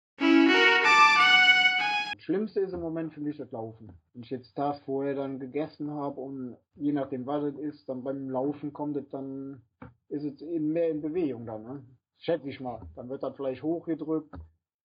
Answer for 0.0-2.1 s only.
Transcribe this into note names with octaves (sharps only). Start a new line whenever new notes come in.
C#4 E4
F#4 A#4
A5 D6
F#5
G#5